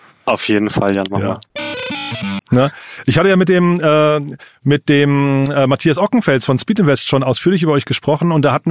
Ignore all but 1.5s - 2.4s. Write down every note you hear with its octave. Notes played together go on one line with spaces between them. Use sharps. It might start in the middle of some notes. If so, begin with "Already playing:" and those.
D#4 D5
B4 C5
D4 G#5
A#2 E5
G2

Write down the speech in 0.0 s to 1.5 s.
Auf jeden Fall, Jan, machen ja.